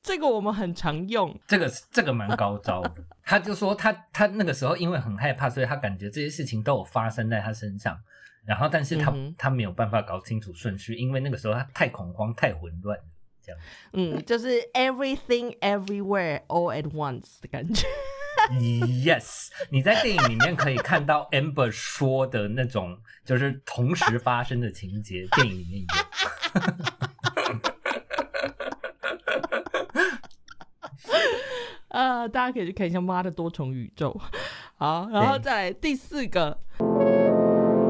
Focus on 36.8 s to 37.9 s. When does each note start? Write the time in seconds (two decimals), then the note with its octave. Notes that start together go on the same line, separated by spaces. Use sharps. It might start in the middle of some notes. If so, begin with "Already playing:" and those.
Already playing: E2 C3 F3 A3
36.94 C#5
37.25 D#5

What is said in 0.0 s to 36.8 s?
这个我们很常用。这个这个蛮高招的。他就说他他那个时候因为很害怕，所以他感觉这些事情都有发生在他身上。然后，但是他、嗯他没有办法搞清楚顺序，因为那个时候他太恐慌、太混乱了。这样嗯，就是 everything everywhere all at once 的感觉。，yes，你在电影里面可以看到 Amber 说的那种，就是同时发生的情节，电影里面有。呃， 大家可以去看一下《妈的多重宇宙》。好，然后对再来第四个，